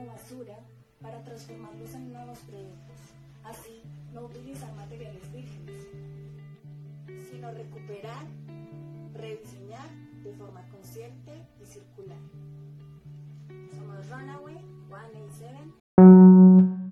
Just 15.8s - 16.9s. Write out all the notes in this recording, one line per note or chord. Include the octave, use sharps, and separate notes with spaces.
F#3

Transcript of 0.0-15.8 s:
basura para transformarlos en nuevos productos. Así, no utilizar materiales vírgenes, sino recuperar, rediseñar de forma consciente y circular. Somos Runaway 187